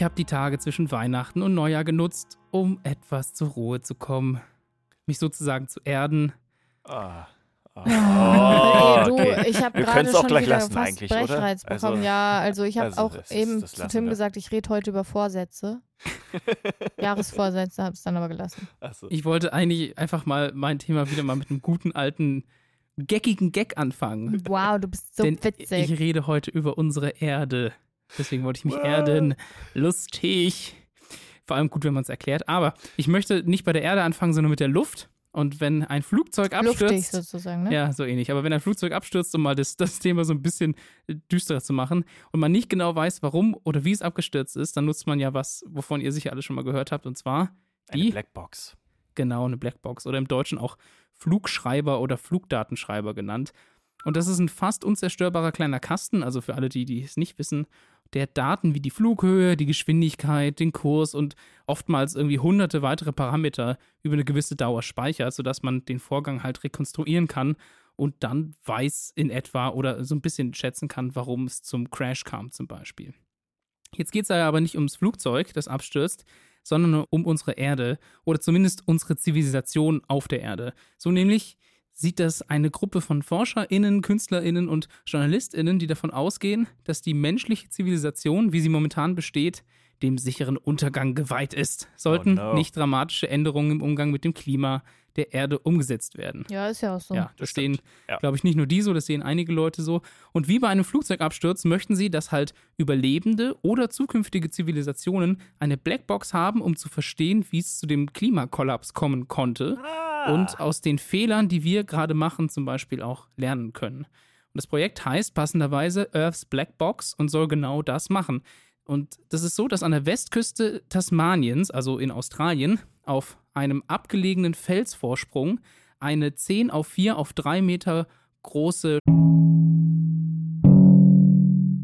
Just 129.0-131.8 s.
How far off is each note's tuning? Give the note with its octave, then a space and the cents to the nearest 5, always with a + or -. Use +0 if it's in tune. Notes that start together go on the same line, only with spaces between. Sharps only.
E3 -40 C#4 +0
D3 -15 F#3 +15 C#4 +0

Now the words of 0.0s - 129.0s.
habe die Tage zwischen Weihnachten und Neujahr genutzt, um etwas zur Ruhe zu kommen. Mich sozusagen zu erden. Ah. Ah. Ey, Oh, du, okay. ich habe Wir gerade schon gleich wieder lassen fast eigentlich, oder? Brechreiz bekommen. Also- ja, also ich habe also auch das- eben das zu Tim wir. gesagt, ich rede heute über Vorsätze. Jahresvorsätze, habe es dann aber gelassen. Also, Ich wollte eigentlich einfach mal mein Thema wieder mal mit einem guten alten, geckigen Gag anfangen. Wow, du bist so Denn witzig. ich rede heute über unsere Erde. Deswegen wollte ich mich erden. Lustig. Vor allem gut, wenn man es erklärt. Aber ich möchte nicht bei der Erde anfangen, sondern mit der Luft. Und wenn ein Flugzeug Luftig abstürzt. sozusagen, ne? Ja, so ähnlich. Aber wenn ein Flugzeug abstürzt, um mal das, das Thema so ein bisschen äh, düsterer zu machen und man nicht genau weiß, warum oder wie es abgestürzt ist, dann nutzt man ja was, wovon ihr sicher alle schon mal gehört habt, und zwar eine die, Blackbox. genau, eine Blackbox oder im Deutschen auch Flugschreiber oder Flugdatenschreiber genannt. Und das ist ein fast unzerstörbarer kleiner Kasten, also für alle, die, die es nicht wissen, der Daten wie die Flughöhe, die Geschwindigkeit, den Kurs und oftmals irgendwie hunderte weitere Parameter über eine gewisse Dauer speichert, sodass man den Vorgang halt rekonstruieren kann und dann weiß in etwa oder so ein bisschen schätzen kann, warum es zum Crash kam zum Beispiel. Jetzt geht es aber nicht ums Flugzeug, das abstürzt, sondern um unsere Erde oder zumindest unsere Zivilisation auf der Erde. So nämlich sieht das eine Gruppe von ForscherInnen, KünstlerInnen und JournalistInnen, die davon ausgehen, dass die menschliche Zivilisation, wie sie momentan besteht, dem sicheren Untergang geweiht ist. Sollten Oh no. nicht dramatische Änderungen im Umgang mit dem Klima der Erde umgesetzt werden. Ja, ist ja auch so. Ja, das stimmt. Ja. glaube ich, nicht nur die so, das sehen einige Leute so. Und wie bei einem Flugzeugabsturz möchten sie, dass halt überlebende oder zukünftige Zivilisationen eine Blackbox haben, um zu verstehen, wie es zu dem Klimakollaps kommen konnte Ah. und aus den Fehlern, die wir gerade machen, zum Beispiel auch lernen können. Und das Projekt heißt passenderweise Earth's Black Box und soll genau das machen. Und das ist so, dass an der Westküste Tasmaniens, also in Australien, auf einem abgelegenen Felsvorsprung eine 10 auf 4 auf 3 Meter große